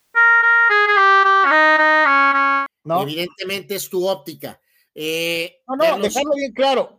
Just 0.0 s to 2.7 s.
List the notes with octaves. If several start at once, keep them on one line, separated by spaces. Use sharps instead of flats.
A#4
A#4
G#4
G#4
G4
G4
C#4
D#4
D#4
C#4
C#4